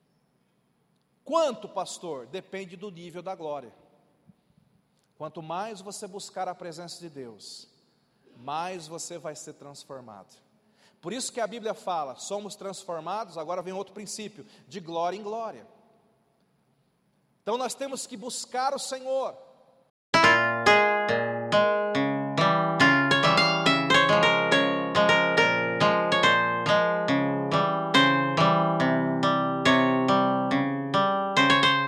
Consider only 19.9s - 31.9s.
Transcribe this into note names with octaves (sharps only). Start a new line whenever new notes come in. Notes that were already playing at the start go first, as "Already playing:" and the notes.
E4
A#2 F4
G#3 G#4
A#2
G#3
C#3
E3 G3
C#3 F4
C#5
E3 G3 E5
F5
C#3 E5
C5 C#5
F3 G#3
A#4
C#3 C#5
F3 G#3
A#4
A#2 A#4
F3 G#3
C#5
A#2 C5
F3 G#3
C#3
E3 G3
C#3 C5
E3 G3
C3
G3
C3 C#5
G3
C#3
G3
C#3 C5
C#5
C5